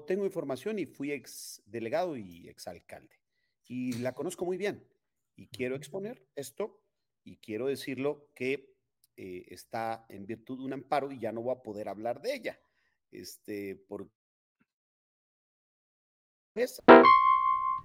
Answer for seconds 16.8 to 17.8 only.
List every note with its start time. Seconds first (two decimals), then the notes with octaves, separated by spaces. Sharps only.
16.88 B3 E4 G4 A#4 C5
17.03 C6 C#6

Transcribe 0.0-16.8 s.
tengo información y fui ex delegado y ex alcalde. Y la conozco muy bien. Y quiero exponer esto y quiero decirlo que eh, está en virtud de un amparo y ya no voy a poder hablar de ella. este, por es